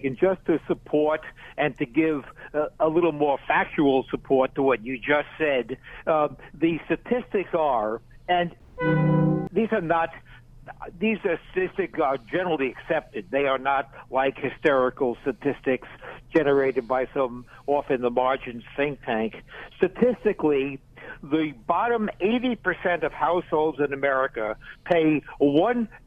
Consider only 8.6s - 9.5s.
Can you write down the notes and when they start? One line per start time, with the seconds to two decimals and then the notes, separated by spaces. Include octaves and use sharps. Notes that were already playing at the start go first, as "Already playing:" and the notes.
8.80 D#3 F#3 C4 B4